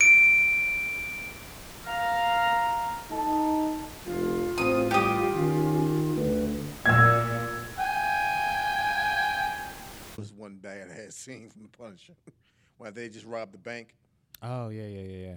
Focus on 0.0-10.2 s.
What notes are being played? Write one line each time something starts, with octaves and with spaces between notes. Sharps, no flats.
D7
F5 A#5
D#4 A4
F1 F4
A1 C4 D#6
G3 G4 D#6
D#3 C#4
D2 B4
A#2 E6 G#6
G5 G#5